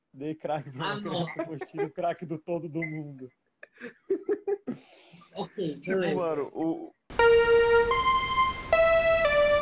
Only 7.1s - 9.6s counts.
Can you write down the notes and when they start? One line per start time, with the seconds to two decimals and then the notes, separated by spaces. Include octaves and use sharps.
7.19 A#4
7.91 C6
8.73 E5
9.25 D5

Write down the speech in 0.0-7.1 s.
Dei crack pra uma criança, tira o crack do todo do mundo. Ok, Tipo, mano, o